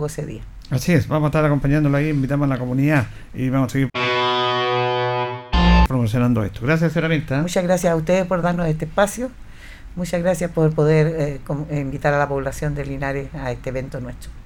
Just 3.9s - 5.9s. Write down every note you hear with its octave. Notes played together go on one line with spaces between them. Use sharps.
B2
A#1 A5 C6